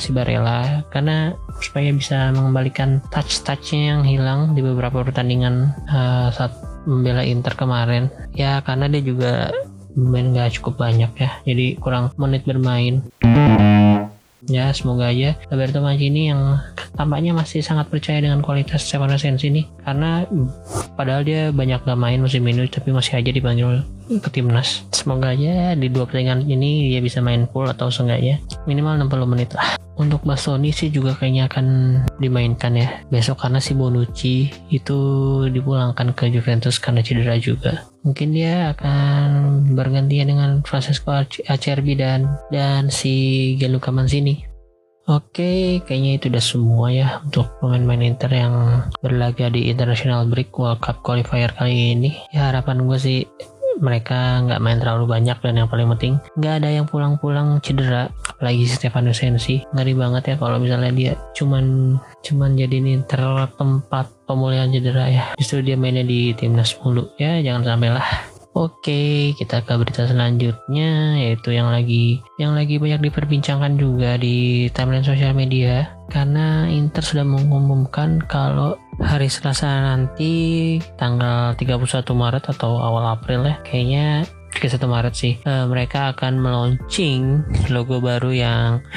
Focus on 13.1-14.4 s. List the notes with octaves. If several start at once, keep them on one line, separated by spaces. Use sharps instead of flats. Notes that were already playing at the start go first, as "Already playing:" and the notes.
A#2
D3
A2
G#2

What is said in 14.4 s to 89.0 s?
Ya semoga aja Roberto Mancini yang tampaknya masih sangat percaya dengan kualitas Stefano Sensi ini karena padahal dia banyak gak main musim ini tapi masih aja dipanggil ke timnas semoga aja di dua pertandingan ini dia bisa main full atau seenggaknya. Minimal 60 menit lah. Untuk Bastoni sih juga kayaknya akan dimainkan ya. Besok karena si Bonucci itu dipulangkan ke Juventus karena cedera juga. Mungkin dia akan bergantian dengan Francesco Acerbi dan dan si Gianluca Mancini. Oke, kayaknya itu udah semua ya untuk pemain-pemain Inter yang berlaga di International Break World Cup Qualifier kali ini. Ya harapan gue sih mereka nggak main terlalu banyak dan yang paling penting nggak ada yang pulang-pulang cedera. Apalagi Stefano Sensi ngeri banget ya kalau misalnya dia cuman cuman jadi Inter tempat pemulihan cedera ya. Justru dia mainnya di timnas mulu ya jangan sampai lah. Oke, kita ke berita selanjutnya yaitu yang lagi yang lagi banyak diperbincangkan juga di timeline sosial media. Karena Inter sudah mengumumkan kalau hari Selasa nanti tanggal 31 Maret atau awal April ya kayaknya 31 Maret sih. Uh, mereka akan meluncing logo baru yang